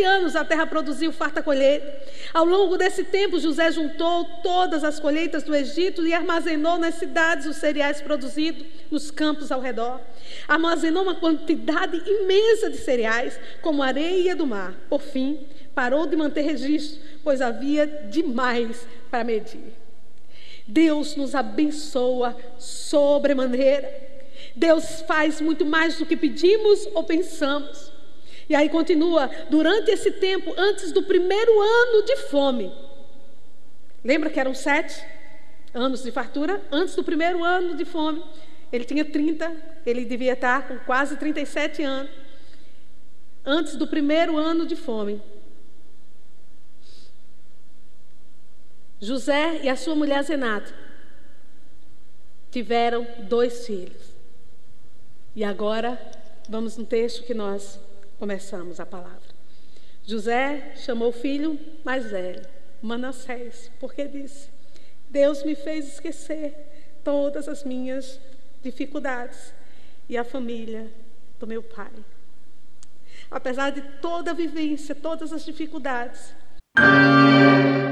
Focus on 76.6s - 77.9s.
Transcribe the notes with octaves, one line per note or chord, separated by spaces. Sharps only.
C#3 A#3 G4 D5 G6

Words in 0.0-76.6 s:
anos a terra produziu farta colheita. Ao longo desse tempo, José juntou todas as colheitas do Egito e armazenou nas cidades os cereais produzidos nos campos ao redor. Armazenou uma quantidade imensa de cereais, como areia do mar. Por fim, parou de manter registro, pois havia demais para medir. Deus nos abençoa sobremaneira. Deus faz muito mais do que pedimos ou pensamos. E aí continua, durante esse tempo, antes do primeiro ano de fome. Lembra que eram sete anos de fartura? Antes do primeiro ano de fome. Ele tinha 30, ele devia estar com quase 37 anos. Antes do primeiro ano de fome. José e a sua mulher Zenata tiveram dois filhos. E agora vamos no texto que nós começamos a palavra. José chamou o filho mais velho, Manassés, porque disse: Deus me fez esquecer todas as minhas dificuldades e a família do meu pai. Apesar de toda a vivência, todas as dificuldades,